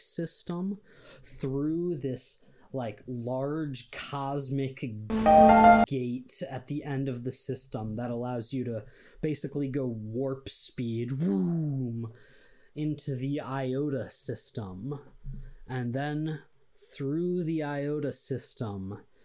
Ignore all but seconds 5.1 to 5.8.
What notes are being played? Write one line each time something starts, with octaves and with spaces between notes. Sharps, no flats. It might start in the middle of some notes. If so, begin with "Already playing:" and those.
Already playing: A3
D#5 G5
A3
F5 A5
F5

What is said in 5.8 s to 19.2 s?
gate at the end of the system that allows you to basically go warp speed vroom, into the Iota system and then through the Iota system